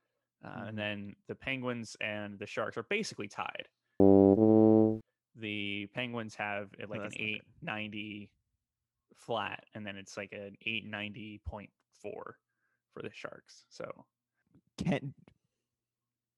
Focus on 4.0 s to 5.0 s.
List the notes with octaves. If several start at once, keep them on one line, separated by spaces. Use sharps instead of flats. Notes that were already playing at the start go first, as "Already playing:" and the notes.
Already playing: G2
A2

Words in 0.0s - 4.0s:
Uh, Mhm. And then the Penguins and the Sharks are basically tied.